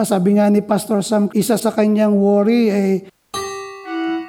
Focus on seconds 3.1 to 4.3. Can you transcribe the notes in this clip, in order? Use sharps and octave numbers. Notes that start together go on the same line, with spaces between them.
G4 C#6 A#6 B6
E4 F#5 D6 B6